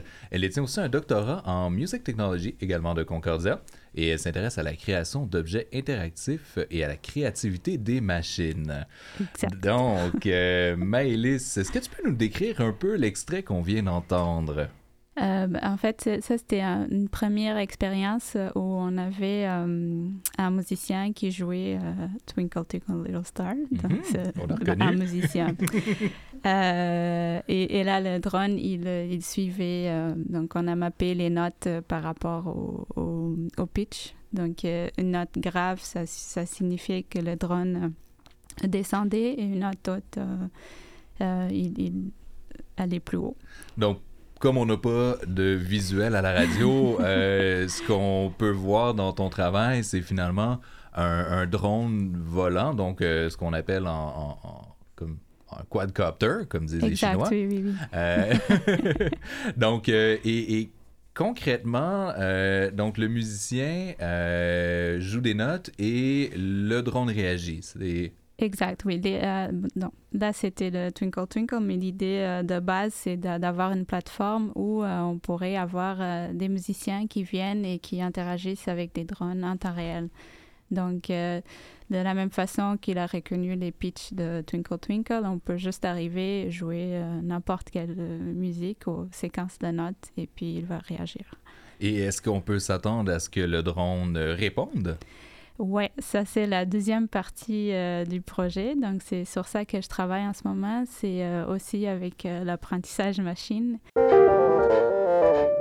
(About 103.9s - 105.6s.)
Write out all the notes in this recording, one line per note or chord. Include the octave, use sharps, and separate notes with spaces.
C4 A#4
A#3 G4
G3 G4
F3
E3
A#2 A#4
A2
A#2
G3
F3
E3 D5
D3
D5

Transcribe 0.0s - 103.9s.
Elle détient aussi un doctorat en Music Technology également de Concordia et elle s'intéresse à la création d'objets interactifs et à la créativité des machines. Exact. Donc, euh, Maëlys, est-ce que tu peux nous décrire un peu l'extrait qu'on vient d'entendre? Euh, en fait, ça, c'était un- une première expérience où on avait euh, un musicien qui jouait euh, Twinkle Twinkle Little Star. Donc, Mhm, l'a reconnu. un musicien. Et, et là, le drone, il, il suivait. donc, on a mappé les notes par rapport au, au, au pitch. Donc, une note grave, ça, ça signifiait que le drone descendait et une note haute, il, il allait plus haut. Donc, comme on n'a pas de visuel à la radio, euh, ce qu'on peut voir dans ton travail, c'est finalement un, un drone volant, donc euh, ce qu'on appelle en, en- en- comme un quadcopter, comme disent les Chinois. oui, oui, oui. Euh, donc, et, et concrètement, donc le musicien joue des notes et le drone réagit. C'est Exact, oui. Euh, non, là, c'était le Twinkle Twinkle, mais l'idée euh, de base, c'est d'a- d'avoir une plateforme où euh, on pourrait avoir des musiciens qui viennent et qui interagissent avec des drones en temps réel. Donc, de la même façon qu'il a reconnu les pitchs de Twinkle Twinkle, on peut juste arriver, jouer n'importe quelle musique aux séquences de notes et puis il va réagir. Et est-ce qu'on peut s'attendre à ce que le drone réponde? Ouais, ça c'est la deuxième partie euh, du projet. Donc c'est sur ça que je travaille en ce moment. C'est euh, aussi avec euh, l'apprentissage machine.